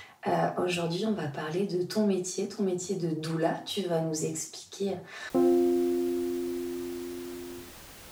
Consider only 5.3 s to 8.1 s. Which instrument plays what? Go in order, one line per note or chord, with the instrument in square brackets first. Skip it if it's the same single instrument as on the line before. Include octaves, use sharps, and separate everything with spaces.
[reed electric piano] C4 F4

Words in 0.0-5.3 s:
Euh, aujourd'hui, on va parler de ton métier, ton métier de doula. Tu vas nous expliquer